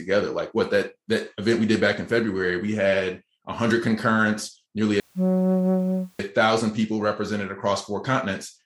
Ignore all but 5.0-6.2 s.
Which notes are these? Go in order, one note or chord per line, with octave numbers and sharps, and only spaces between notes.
F#3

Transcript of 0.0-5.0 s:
together. Like what that that event we did back in February, we had 100 concurrents nearly